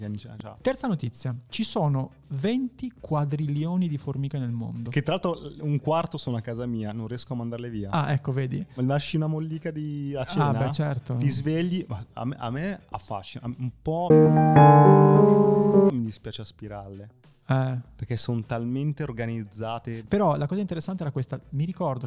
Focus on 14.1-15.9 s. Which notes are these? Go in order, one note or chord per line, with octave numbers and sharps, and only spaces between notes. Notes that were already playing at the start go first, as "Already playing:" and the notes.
Already playing: D#3 A#3
D#3
G5
D3 G#5
G3
G#3
G#3
G3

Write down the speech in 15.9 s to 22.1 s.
mi dispiace aspirarle, Eh, perché sono talmente organizzate. Però la cosa interessante era questa, mi ricordo